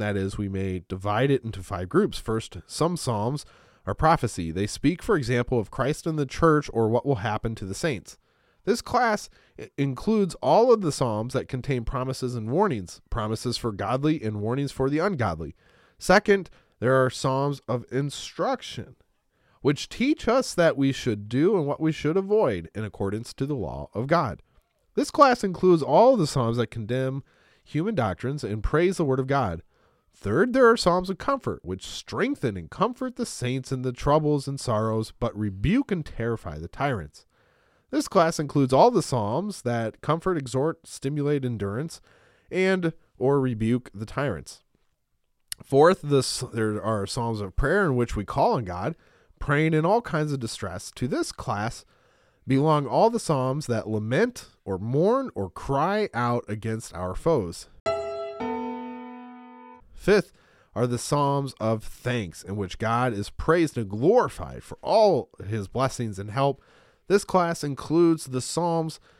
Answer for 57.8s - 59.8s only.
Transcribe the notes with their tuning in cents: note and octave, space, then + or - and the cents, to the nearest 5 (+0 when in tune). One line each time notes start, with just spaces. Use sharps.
G#4 -40 E5 +10
B3 +0 A4 +35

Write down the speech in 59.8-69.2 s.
Fifth are the psalms of thanks in which God is praised and glorified for all his blessings and help. This class includes the psalms